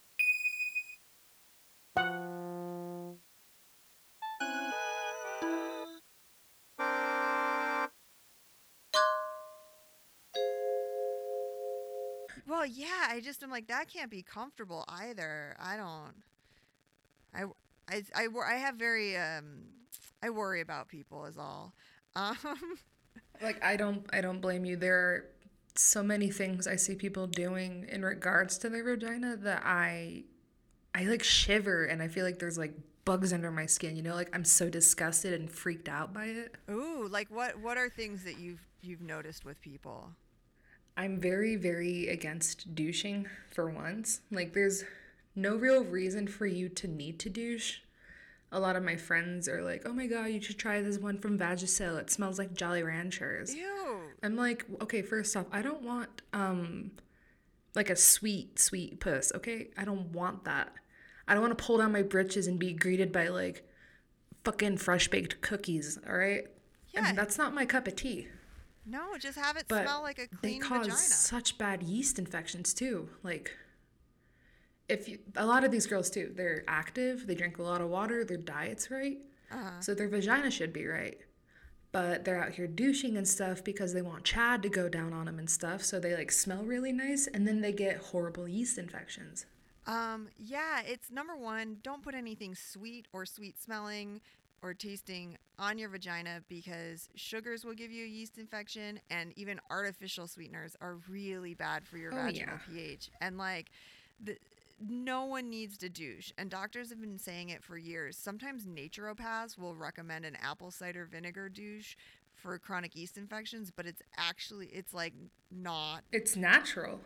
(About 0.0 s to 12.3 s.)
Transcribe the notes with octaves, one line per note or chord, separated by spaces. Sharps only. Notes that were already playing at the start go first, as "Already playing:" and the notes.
D#7
F3 F#5
A5
C4 C#4 E4 G#5 F#6
A4 B4 D#5
G4
E4
C4 D4 A#4 C5 D6
D#5 C6 D6 F#6 G#6
G#4 C5 F5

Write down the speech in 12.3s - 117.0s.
Well, yeah, I just am like that can't be comfortable either. I don't. I I I, I have very um I worry about people is all. Um Like I don't I don't blame you. There are so many things I see people doing in regards to their vagina that I I like shiver and I feel like there's like bugs under my skin, you know, like I'm so disgusted and freaked out by it. ooh, like what what are things that you've you've noticed with people? I'm very, very against douching for once. Like, there's no real reason for you to need to douche. A lot of my friends are like, oh my god, you should try this one from Vagisil. It smells like Jolly Ranchers. Ew. I'm like, okay, first off, I don't want, um, like a sweet, sweet puss, okay? I don't want that. I don't want to pull down my britches and be greeted by, like, fucking fresh baked cookies, all right? Yeah. And that's not my cup of tea. No, just have it But smell like a clean they cause vagina. such bad yeast infections too. Like, if you, a lot of these girls too, they're active, they drink a lot of water, their diet's right, Uh-huh. so their vagina should be right. But they're out here douching and stuff because they want Chad to go down on them and stuff, so they like smell really nice, and then they get horrible yeast infections. Um, yeah, it's number one, don't put anything sweet or sweet smelling or tasting on your vagina because sugars will give you a yeast infection and even artificial sweeteners are really bad for your Oh, vaginal yeah. pH. And like the no one needs to douche. And doctors have been saying it for years. Sometimes naturopaths will recommend an apple cider vinegar douche for chronic yeast infections, but it's actually it's like not It's natural.